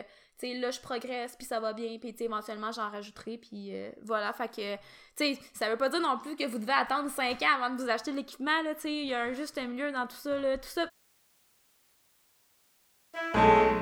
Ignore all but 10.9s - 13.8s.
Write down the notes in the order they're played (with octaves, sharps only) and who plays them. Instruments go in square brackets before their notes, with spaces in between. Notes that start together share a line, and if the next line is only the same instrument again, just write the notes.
[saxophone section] E4
[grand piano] B1 A3 A5 [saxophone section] G#3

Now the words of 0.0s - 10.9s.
tu sais là je progresse puis ça va bien puis éventuellement j'en rajouterai puis euh, voilà. Fait que tu sais ça veut pas dire non plus que vous devez attendre 5 ans avant de vous acheter l'équipement là tu sais. Il y a un juste milieu dans tout ça là tout ça.